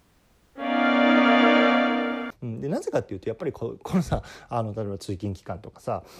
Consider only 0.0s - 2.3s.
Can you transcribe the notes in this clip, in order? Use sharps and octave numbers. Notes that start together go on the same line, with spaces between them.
B3 C#4 D#4 A#4 D5 F5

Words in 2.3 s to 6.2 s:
うん、で、なぜかっていうと、やっぱりここのさ、あの、例えば通勤期間とかさ、